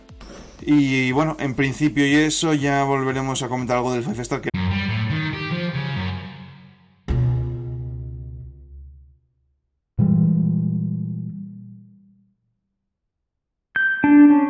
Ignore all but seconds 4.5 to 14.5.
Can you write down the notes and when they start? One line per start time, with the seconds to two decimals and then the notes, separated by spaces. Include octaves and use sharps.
4.54 F#2
4.71 G3
4.89 A2
5.10 D#3
5.33 G4
5.51 F3
5.74 C#3
5.96 F#2
7.08 C#2 B2
9.99 A#2 E3 G3 G#3
13.76 G6
14.04 D4
14.30 C#4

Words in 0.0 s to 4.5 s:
Y bueno, en principio y eso, ya volveremos a comentar algo del Five Star, que